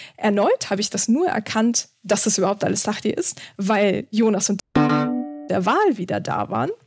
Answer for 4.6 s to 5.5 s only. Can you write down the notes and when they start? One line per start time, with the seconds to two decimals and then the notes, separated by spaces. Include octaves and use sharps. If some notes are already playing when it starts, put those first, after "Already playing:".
4.75 D3 B3
4.89 D3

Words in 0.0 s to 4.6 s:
Erneut habe ich das nur erkannt, dass es überhaupt alles Sachti ist, weil Jonas und